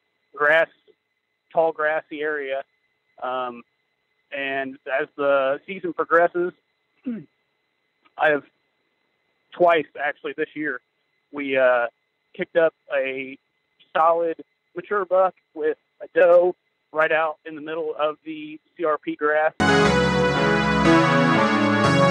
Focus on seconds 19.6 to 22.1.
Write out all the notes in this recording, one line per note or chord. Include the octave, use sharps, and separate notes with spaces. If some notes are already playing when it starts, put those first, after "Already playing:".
Already playing: F#2 C#3 E3 G#3 F#5
G#4
D2 C#3 F#3 B4
C#2 C#3 E3 G#3
C#3 E3 B3 E4 C#5
A2 G#3 D4
F#2 C#3 E3 C#5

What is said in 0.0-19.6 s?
grass, tall grassy area. Um, and as the season progresses, I have twice actually this year we uh, kicked up a solid mature buck with a doe right out in the middle of the CRP grass.